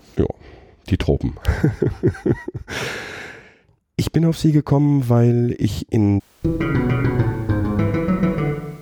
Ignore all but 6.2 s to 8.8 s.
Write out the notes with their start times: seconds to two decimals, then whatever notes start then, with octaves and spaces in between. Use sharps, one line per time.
6.44 E3
6.60 C#3
6.75 B2
6.89 C#3
7.04 B2
7.19 A2
7.49 G#2
7.64 G#2
7.79 E3
7.94 E3
8.08 F#3
8.23 E3
8.38 D3